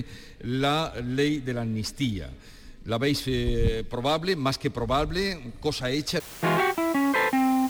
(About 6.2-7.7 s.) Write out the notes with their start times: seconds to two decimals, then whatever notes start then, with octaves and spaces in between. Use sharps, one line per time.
6.43 E3 G#3 F4 F#4
6.57 F#4 G4 E5 F#5
6.78 E4
6.94 C#4
7.14 A4 B4 C5
7.33 C4